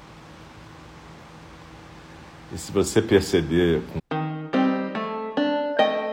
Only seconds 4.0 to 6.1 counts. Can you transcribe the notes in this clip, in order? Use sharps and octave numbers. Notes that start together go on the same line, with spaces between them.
D#3
G3 C4 D#4
A3
D4
A3 D#5 G5